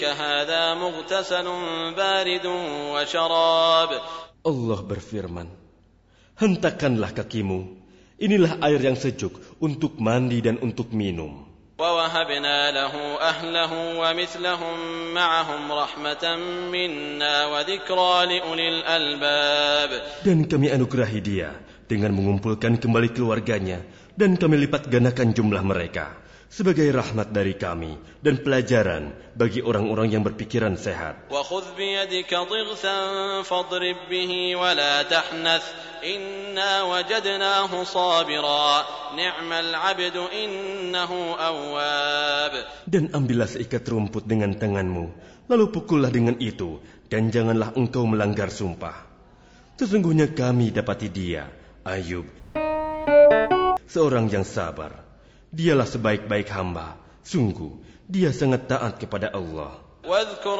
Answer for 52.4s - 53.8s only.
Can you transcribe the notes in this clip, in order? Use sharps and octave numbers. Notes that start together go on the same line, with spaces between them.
D#4
D4
A3
F#4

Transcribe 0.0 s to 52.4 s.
هذا مغتسل بارد وشراب Allah berfirman, Hentakkanlah kakimu, inilah air yang sejuk untuk mandi dan untuk minum. ووهبنا له أهله ومثلهم معهم رحمة منا وذكرى لأولي الألباب Dan kami anugerahi dia dengan mengumpulkan kembali keluarganya dan kami lipat gandakan jumlah mereka sebagai rahmat dari kami dan pelajaran bagi orang-orang yang berpikiran sehat. Dan ambillah seikat rumput dengan tanganmu, lalu pukullah dengan itu, dan janganlah engkau melanggar sumpah. Sesungguhnya kami dapati dia, Ayub,